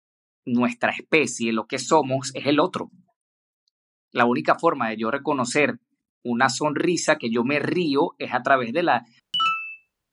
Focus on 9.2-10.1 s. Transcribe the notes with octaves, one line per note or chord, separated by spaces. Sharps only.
F#7
E6
E7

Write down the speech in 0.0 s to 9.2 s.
nuestra especie, lo que somos, es el otro. La única forma de yo reconocer una sonrisa que yo me río es a través de la...